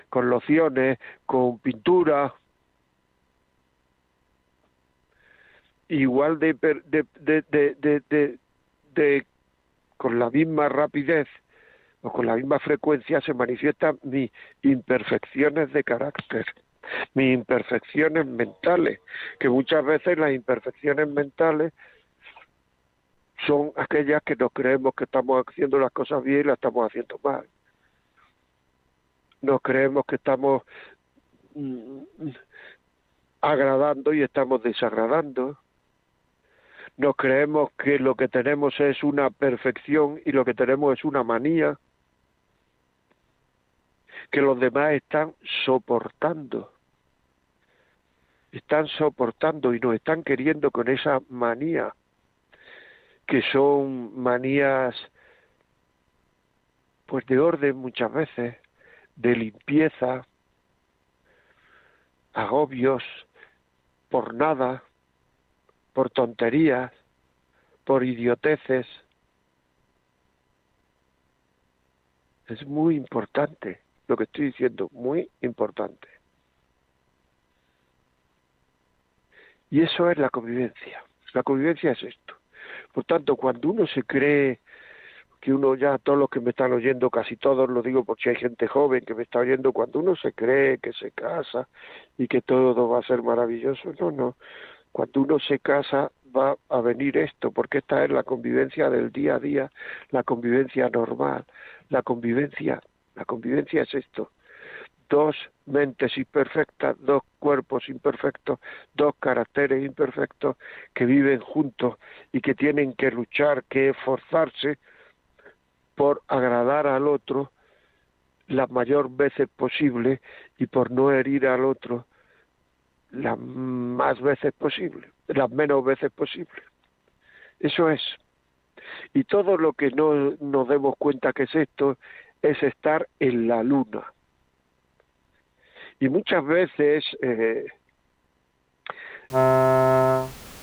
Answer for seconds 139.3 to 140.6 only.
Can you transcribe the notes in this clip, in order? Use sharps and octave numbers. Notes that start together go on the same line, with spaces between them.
C3